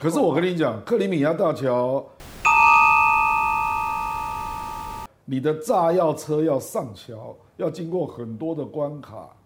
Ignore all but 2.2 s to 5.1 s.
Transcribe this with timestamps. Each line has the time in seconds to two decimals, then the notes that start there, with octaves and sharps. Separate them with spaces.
2.45 A5 A#5 D6 D#6 D#7 E7